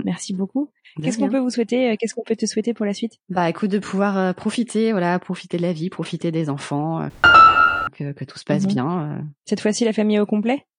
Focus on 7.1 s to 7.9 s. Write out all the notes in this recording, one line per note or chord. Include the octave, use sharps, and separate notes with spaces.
F6
E6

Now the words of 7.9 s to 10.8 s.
que, que tout se passe mhm. bien. Cette fois-ci, la famille est au complet?